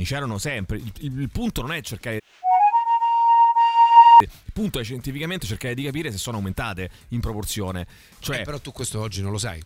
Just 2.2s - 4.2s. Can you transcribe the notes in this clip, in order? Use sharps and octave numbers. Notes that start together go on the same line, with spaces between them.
F#5
A#5
G#5
A#5
A#5
A#5
A#5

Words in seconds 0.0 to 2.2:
C'erano sempre. Il, il- il punto non è cercare.